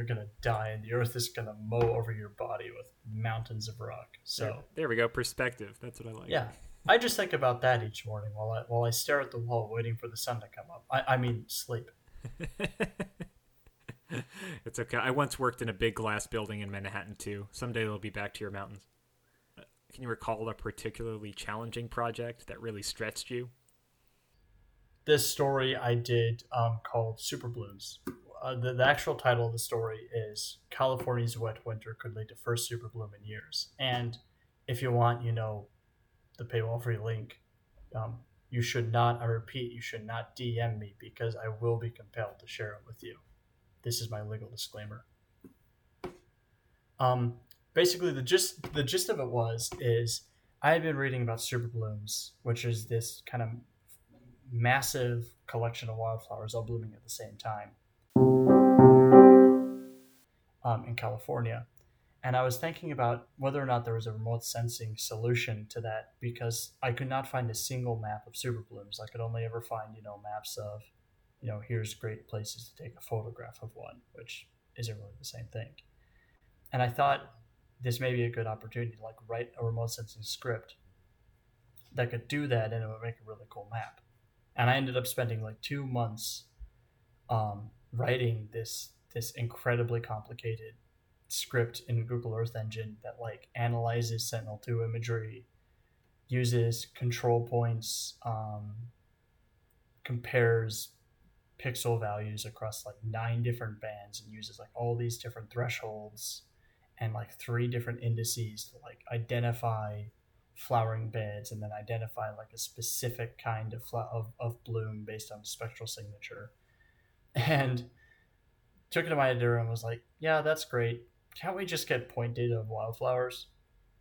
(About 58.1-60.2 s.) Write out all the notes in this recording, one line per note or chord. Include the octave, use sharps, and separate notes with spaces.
C3
G3 C4 G4
C3
G3 C4 G4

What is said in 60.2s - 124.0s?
um, in California. And I was thinking about whether or not there was a remote sensing solution to that because I could not find a single map of super blooms. I could only ever find, you know, maps of, you know, here's great places to take a photograph of one, which isn't really the same thing. And I thought this may be a good opportunity to like write a remote sensing script that could do that and it would make a really cool map. And I ended up spending like two months um, writing this this incredibly complicated script in Google Earth Engine that like analyzes Sentinel two imagery, uses control points, um, compares pixel values across like nine different bands, and uses like all these different thresholds and like three different indices to like identify flowering beds and then identify like a specific kind of, of, of bloom based on spectral signature. And took it to my editor and was like yeah that's great. Can't we just get point data of wildflowers?